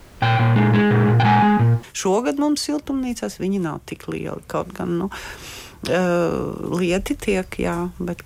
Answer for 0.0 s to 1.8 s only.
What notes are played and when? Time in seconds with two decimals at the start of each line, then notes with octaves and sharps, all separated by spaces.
0.22 A#2 G5
0.39 A#2
0.56 G#3
0.74 G#3
0.91 A#2
1.08 A#2
1.20 G5
1.24 G#3 G#5
1.42 G#3
1.59 A#2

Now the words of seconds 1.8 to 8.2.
Šogad mums siltumnīcās viņi nav tik lieli, kaut gan, nu, uh, lieti tiek, jā, bet